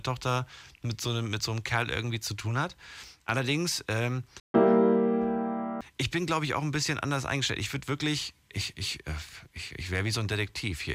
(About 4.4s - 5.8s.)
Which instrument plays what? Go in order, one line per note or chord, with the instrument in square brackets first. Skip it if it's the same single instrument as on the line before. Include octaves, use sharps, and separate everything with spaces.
[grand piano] G3 A#3 E4 G4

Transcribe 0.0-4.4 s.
Tochter mit so einem, mit so einem Kerl irgendwie zu tun hat. Allerdings, ähm,